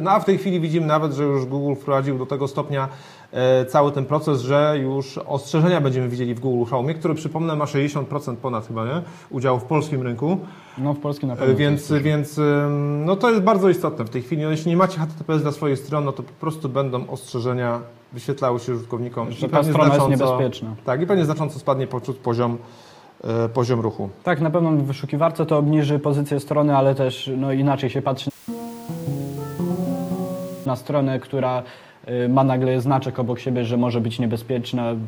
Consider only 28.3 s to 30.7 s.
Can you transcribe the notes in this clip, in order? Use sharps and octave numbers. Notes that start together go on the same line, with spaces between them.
A#3
E3
C#3
A4
F3
F#3
C4
F#3